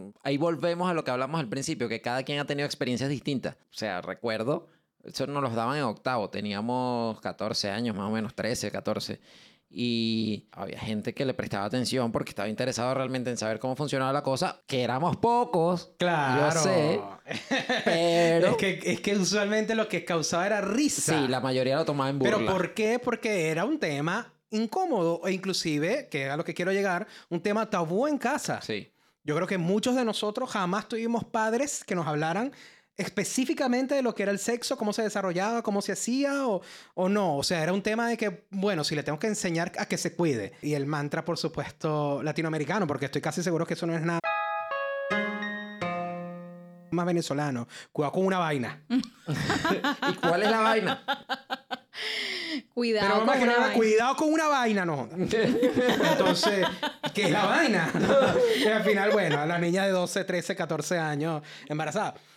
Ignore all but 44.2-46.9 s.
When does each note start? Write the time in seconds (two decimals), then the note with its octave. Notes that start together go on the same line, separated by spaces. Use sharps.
44.24 E5 G#5 D#6
44.71 C#5
45.10 G#3 G#4 D#5
45.42 A#6
45.81 F3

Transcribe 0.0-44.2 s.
ahí volvemos a lo que hablamos al principio, que cada quien ha tenido experiencias distintas. O sea, recuerdo, eso nos los daban en octavo, teníamos 14 años, más o menos 13, 14. Y había gente que le prestaba atención porque estaba interesado realmente en saber cómo funcionaba la cosa, que éramos pocos. Claro. Yo sé, pero... Es que, es que usualmente lo que causaba era risa. Sí, la mayoría lo tomaba en burla. ¿Pero por qué? Porque era un tema incómodo e inclusive, que es a lo que quiero llegar, un tema tabú en casa. Sí. Yo creo que muchos de nosotros jamás tuvimos padres que nos hablaran específicamente de lo que era el sexo, cómo se desarrollaba, cómo se hacía o, o no. O sea, era un tema de que, bueno, si le tengo que enseñar a que se cuide. Y el mantra, por supuesto, latinoamericano, porque estoy casi seguro que eso no es nada